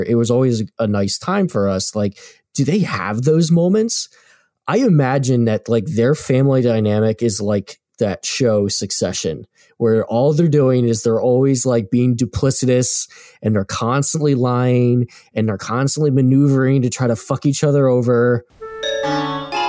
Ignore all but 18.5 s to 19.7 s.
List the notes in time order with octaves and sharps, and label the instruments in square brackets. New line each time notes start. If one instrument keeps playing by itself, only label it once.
[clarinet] A4
[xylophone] C#5 D5
[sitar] D3 C#4
[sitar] F4 [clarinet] G#4 [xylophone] G#5 A5 B5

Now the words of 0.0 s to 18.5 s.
It was always a nice time for us. Like, do they have those moments? I imagine that like their family dynamic is like that show Succession, where all they're doing is they're always like being duplicitous and they're constantly lying and they're constantly maneuvering to try to fuck each other over.